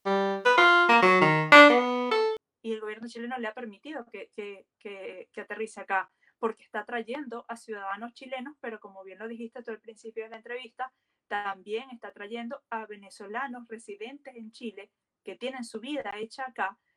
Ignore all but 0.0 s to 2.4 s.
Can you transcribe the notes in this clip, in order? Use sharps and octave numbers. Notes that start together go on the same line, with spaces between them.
G3
B4
F4
A#3
F#3
D#3
D4
B3
A4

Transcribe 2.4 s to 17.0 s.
y el gobierno chileno le ha permitido que, que, que, que aterrice acá porque está trayendo a ciudadanos chilenos, pero como bien lo dijiste tú al principio de la entrevista, también está trayendo a venezolanos residentes en Chile que tienen su vida hecha acá